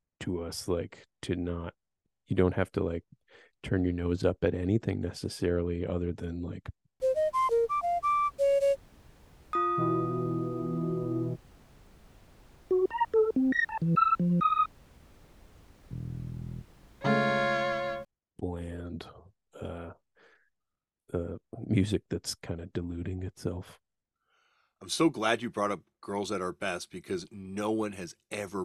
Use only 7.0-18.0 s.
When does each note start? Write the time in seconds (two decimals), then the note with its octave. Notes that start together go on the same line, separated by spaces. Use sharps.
7.02 C5
7.15 D#5
7.33 C6
7.50 A#4
7.69 D6
7.83 F5
8.03 D6
8.39 C#5
8.61 C#5
9.53 F4 D#6
9.77 B2 E3
12.71 F#4
12.91 A#5
13.14 A4
13.36 C4
13.52 A#6
13.69 A5
13.82 E3
13.96 E6
14.19 F3
14.41 D#6
15.91 E1
17.04 C#3 G#3 A3 F4 C#5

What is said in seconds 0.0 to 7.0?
to us like to not you don't have to like turn your nose up at anything necessarily other than like